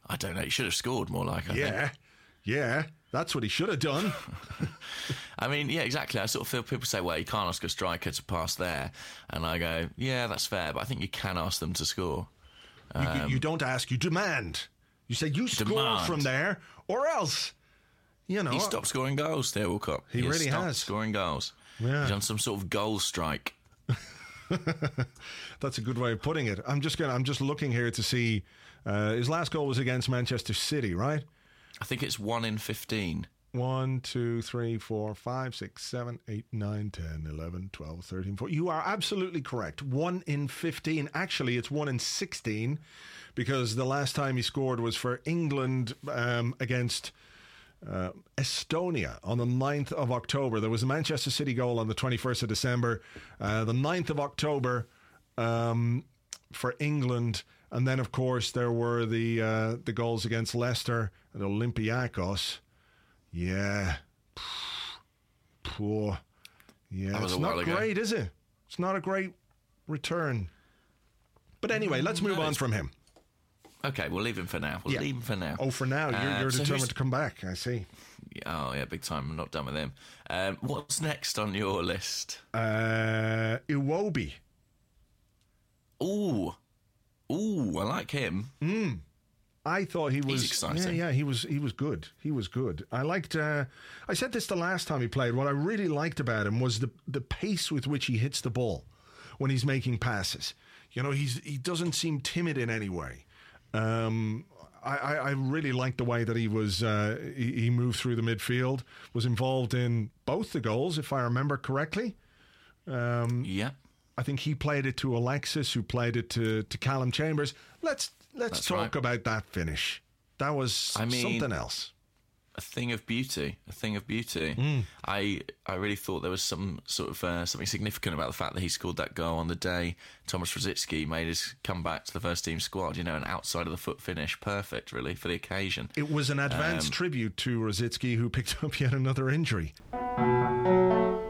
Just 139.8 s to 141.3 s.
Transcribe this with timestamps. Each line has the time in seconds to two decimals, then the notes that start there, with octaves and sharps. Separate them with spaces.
139.93 B3
140.17 B2
140.41 B2
140.65 F#3
140.90 A3